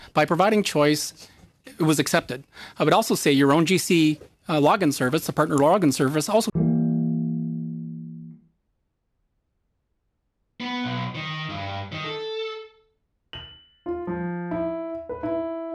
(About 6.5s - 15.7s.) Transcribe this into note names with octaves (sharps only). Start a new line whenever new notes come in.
E3 G3 A3 A#3
B3
B1
D#3
G2
D#3
A4
F#7
F4
F3
E4
B4
E4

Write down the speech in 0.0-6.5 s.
By providing choice, it was accepted. I would also say your own GC uh, login service, the partner login service, also